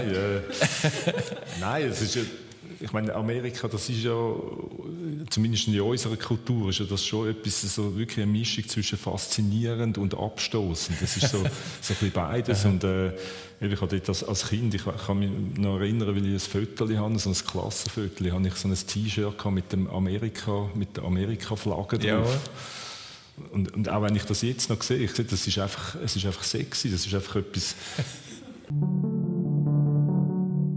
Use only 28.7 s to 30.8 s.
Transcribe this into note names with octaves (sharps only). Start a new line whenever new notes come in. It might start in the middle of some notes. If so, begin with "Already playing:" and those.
Already playing: D3
F#3
A3
F3
D3
D3
D3
F#3
F#3
D3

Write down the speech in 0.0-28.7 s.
Nein, äh, Nein, es ist ich meine, Amerika, das ist ja, zumindest in unserer Kultur, ist ja das schon etwas, so wirklich eine Mischung zwischen faszinierend und abstoßend. Das ist so, so ein bisschen beides. und, äh, ich habe dort als, als Kind, ich kann mich noch erinnern, weil ich ein Foto habe, so ein Klassenfoto, habe ich so ein T-Shirt mit dem Amerika, mit der Amerika-Flagge drauf. Ja. Und, und, auch wenn ich das jetzt noch sehe, ich sehe, das ist einfach, es ist einfach sexy, das ist einfach etwas,